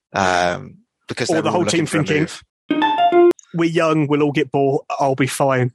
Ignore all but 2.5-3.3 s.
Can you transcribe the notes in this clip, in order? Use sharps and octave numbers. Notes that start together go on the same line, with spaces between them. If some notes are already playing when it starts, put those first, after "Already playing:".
D#4
A5
F5
F4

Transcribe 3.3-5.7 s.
we're young, we'll all get bored, I'll be fine.